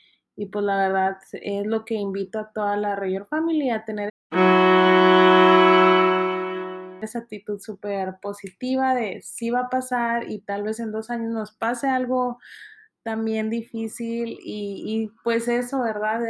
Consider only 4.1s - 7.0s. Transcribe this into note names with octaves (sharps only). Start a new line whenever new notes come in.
F#3 E4